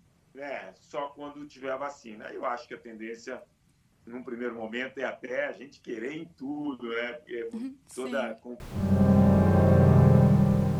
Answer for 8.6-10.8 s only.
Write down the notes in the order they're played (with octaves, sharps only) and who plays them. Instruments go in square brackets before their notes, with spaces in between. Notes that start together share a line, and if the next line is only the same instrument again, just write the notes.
[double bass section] F#2 A2 C3 D#3 G3 G#3